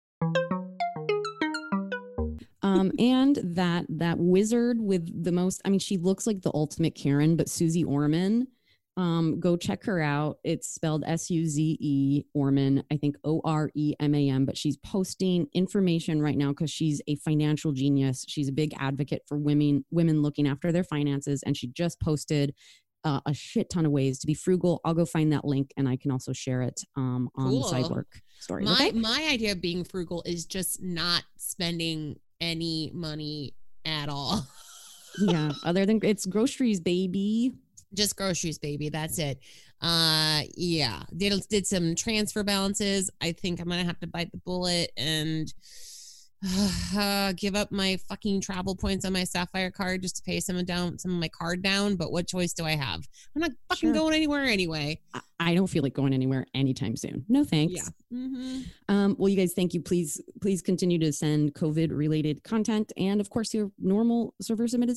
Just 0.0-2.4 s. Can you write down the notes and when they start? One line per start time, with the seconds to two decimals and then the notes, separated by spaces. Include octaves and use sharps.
0.21 E3
0.35 C5
0.51 F#3
0.80 F5
0.96 D#3
1.09 G#4
1.25 E6
1.41 D#4
1.54 F6
1.72 G3
1.92 B4
2.18 D#2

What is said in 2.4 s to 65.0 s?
um, and that that wizard with the most i mean she looks like the ultimate karen but suze orman um, go check her out it's spelled s-u-z-e orman i think o-r-e-m-a-n but she's posting information right now because she's a financial genius she's a big advocate for women women looking after their finances and she just posted uh, a shit ton of ways to be frugal i'll go find that link and i can also share it um, on Cool. the side work stories My okay? my idea of being frugal is just not spending any money at all. yeah other than it's groceries baby just groceries, baby. That's it. Uh yeah. Did did some transfer balances. I think I'm gonna have to bite the bullet and uh, give up my fucking travel points on my Sapphire card just to pay some of down some of my card down. But what choice do I have? I'm not fucking Sure. going anywhere anyway. I- I don't feel like going anywhere anytime soon. No thanks. Yeah. hmm Um, well, you guys, thank you. Please, please continue to send COVID related content and, of course, your normal server submitted